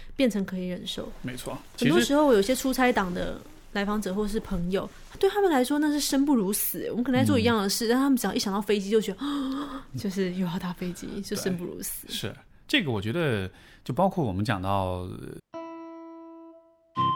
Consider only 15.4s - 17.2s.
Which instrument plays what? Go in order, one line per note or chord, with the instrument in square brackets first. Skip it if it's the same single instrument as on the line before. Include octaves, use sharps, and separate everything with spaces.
[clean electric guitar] E4
[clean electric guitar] G2 C3 E3 [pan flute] C6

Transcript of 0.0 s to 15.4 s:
变成可以忍受。没错。很多时候，我有些出差党的来访者或是朋友，对他们来说那是生不如死。我们可能在做一样的事，但他们只要一想到飞机，就觉得，啊就是又要搭飞机，就生不如死。是这个，我觉得就包括我们讲到呃